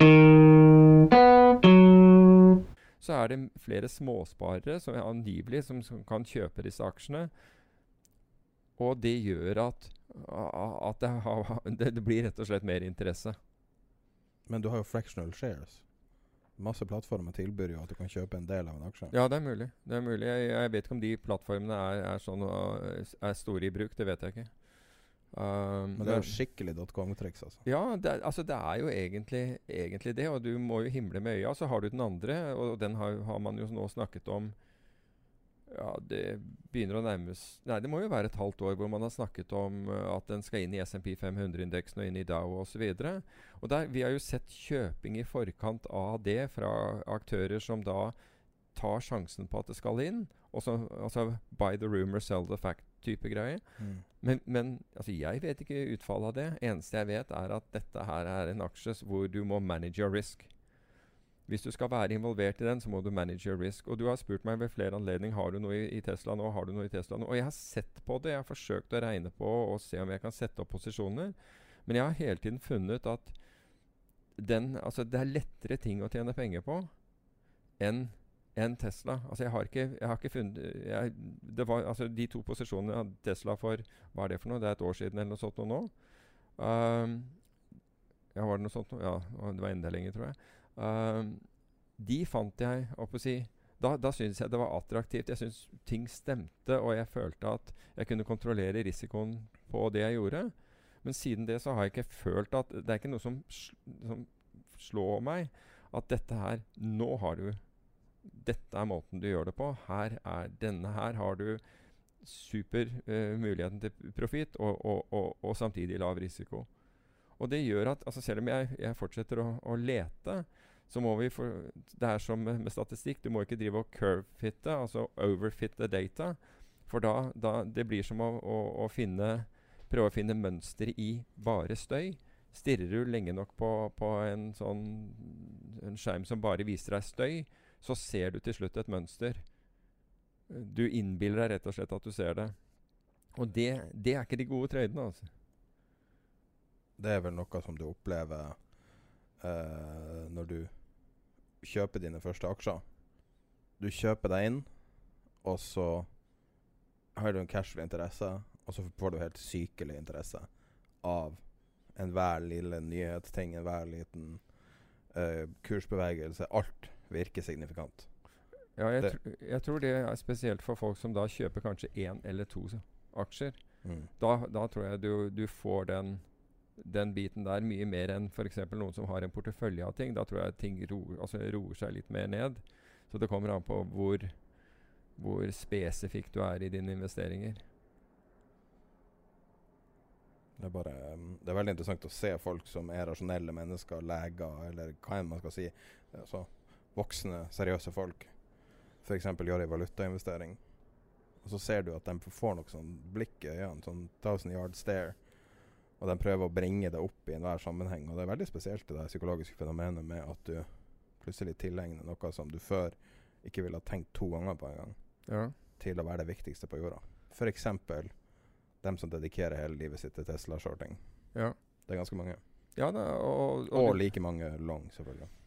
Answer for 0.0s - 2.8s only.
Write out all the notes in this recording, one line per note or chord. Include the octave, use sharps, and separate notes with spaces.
D#3
B3
F#3